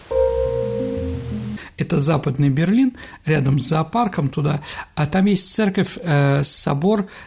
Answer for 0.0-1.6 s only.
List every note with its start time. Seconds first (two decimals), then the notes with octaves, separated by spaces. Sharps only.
0.11 C2 A#4 C5
0.28 C2
0.45 B2
0.63 G#3
0.80 C4
0.97 E2
1.14 B2
1.31 G#3